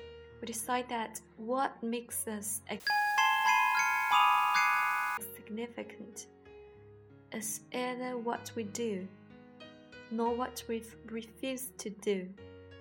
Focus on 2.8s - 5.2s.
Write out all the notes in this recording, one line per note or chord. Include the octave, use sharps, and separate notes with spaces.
G#5 G#6
A5 C6 G#6 C7 E7 G7
A5 B5 G#6 C7 D#7
F6 G#6 C#7
G#5 B5 D6 D#6 D#7 F7
D6 F#6 G#6 C7 C#7 D#7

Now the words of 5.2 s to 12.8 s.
significant is either what we do, nor what we refuse to do.